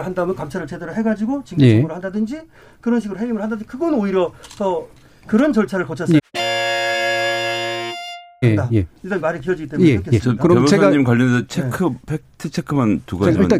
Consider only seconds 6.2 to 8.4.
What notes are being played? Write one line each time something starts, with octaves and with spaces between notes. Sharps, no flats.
F4 A#4 C#5 F5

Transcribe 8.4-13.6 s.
예, 한다. 예. 일단 말이 길어지기 때문에 예, 예. 그럼 제가 님 관련해서 체크 네. fact check만 두 가지만. 일단